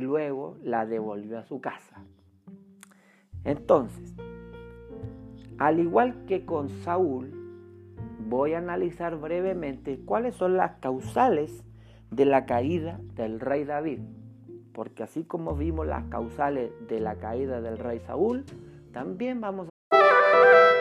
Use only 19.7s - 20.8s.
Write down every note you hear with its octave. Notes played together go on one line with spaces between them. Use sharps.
G4 E5
D5
B4
D5
B4 E5
G5
E5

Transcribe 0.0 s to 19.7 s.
luego la devolvió a su casa. Entonces, al igual que con Saúl, voy a analizar brevemente cuáles son las causales de la caída del rey David. Porque así como vimos las causales de la caída del rey Saúl, también vamos